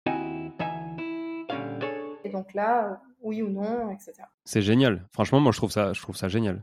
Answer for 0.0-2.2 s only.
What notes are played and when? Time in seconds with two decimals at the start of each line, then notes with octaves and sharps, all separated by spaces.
0.06 D#2 C4 D#4 E4 F#4 G#5
0.59 D2 E3 D#4 E5 G#5
0.98 E4
1.50 A#2 D3 G3 C#4 D4 F5
1.82 D4 G#4 A4 C#5